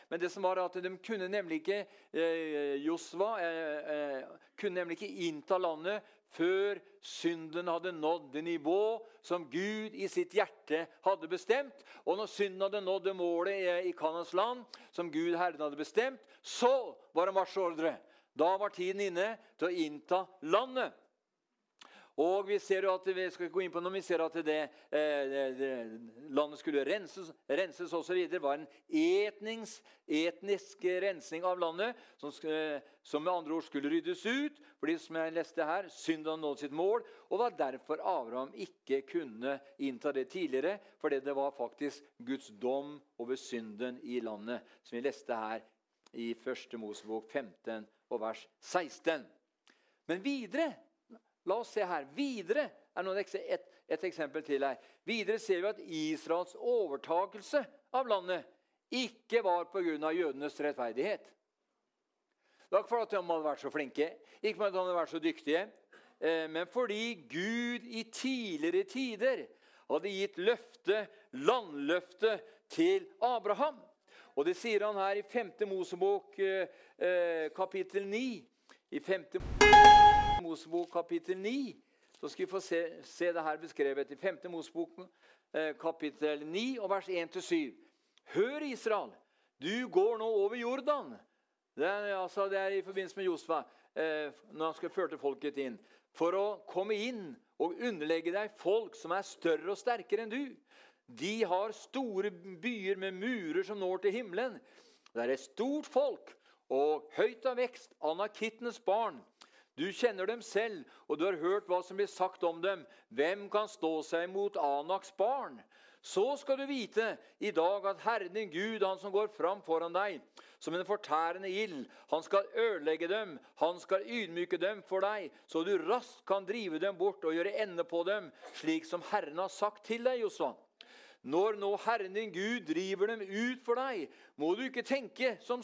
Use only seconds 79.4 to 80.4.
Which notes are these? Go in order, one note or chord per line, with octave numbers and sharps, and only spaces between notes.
G#4
G#5
G#5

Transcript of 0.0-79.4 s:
Men det som var at de kunne nemlig ikke Josva kunne nemlig ikke innta landet før synden hadde nådd det nivå som Gud i sitt hjerte hadde bestemt. Og når synden hadde nådd det målet i Kanas land, som Gud Herren hadde bestemt, så var det marsjordre. Da var tiden inne til å innta landet. Og vi ser jo at vi skal gå inn på når vi ser at det, det, det, landet skulle renses, renses osv. Det var en etnings, etnisk rensing av landet som, som, med andre ord skulle ryddes ut. fordi som jeg leste her, synd hadde nådd sitt mål, og var derfor Abraham ikke kunne innta det tidligere. Fordi det var faktisk Guds dom over synden i landet, som vi leste her i 1. Mosebok 15 og vers 16. Men videre La oss se her. Videre er et, et, eksempel til her. Videre ser vi at Israels overtakelse av landet ikke var pga. jødenes rettferdighet. Det var ikke fordi de hadde vært så flinke, ikke fordi de hadde vært så dyktige, eh, men fordi Gud i tidligere tider hadde gitt løfte, landløfte til Abraham. Og Det sier han her i 5. Mosebok eh, eh, kapittel 9. I 5.